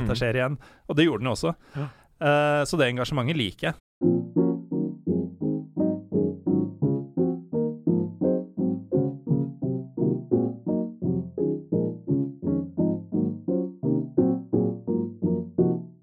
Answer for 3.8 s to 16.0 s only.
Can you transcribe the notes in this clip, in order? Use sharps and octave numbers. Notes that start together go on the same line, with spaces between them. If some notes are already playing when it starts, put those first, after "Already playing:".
A#2 F3 C4 F4
F3 A#3 C#4 F#4
D#3 F#3 A#3 C#4
F#2 F3 G#3 C4
D#3 G#3 C4
G#2 F#3 C4 D#4
F#2 D#3 G#3 C#4 G#4
G#2 D#3 F#3 C#4 F4
C#3 G#3 C#4 F4
F3 C4 F#4
D#3 A#3 D#4 A#4
G#2 F3 A#3
F#3 C4 D#4 G#4 C5
G#2 F#3 C4
C#3 G#3 C#4 F#4 C5
C#3 F3 A#3
C3 F#3 C4
C3 D#3 F#3 A#3 F4
A#2 G#3 C4 F#4
F#3 A#3 D#4
F2 C3 F#3
D#3 F#3 C#4 F4 G#4
A#2 F3 G#3 D#4 A#4
C#3 G#3 C#4 F4
F2 D#3 G#3 C#4
G#2 F3 C4 D#4
G#2 D#3 F#3 A#3
F#3 C#4 F4 C5
C3 D#3 A#3 C#4
A#2 F#3 C4 F#4
A#2 F#3 C4 F4 G#4
G#2 F#3 A#3 F4 A#4
F#2 F3 A#3
C3 F3 A#3 D#4 F#4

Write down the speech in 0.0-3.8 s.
dette skjer igjen. Og det gjorde den også. Ja. Uh, så det engasjementet liker jeg.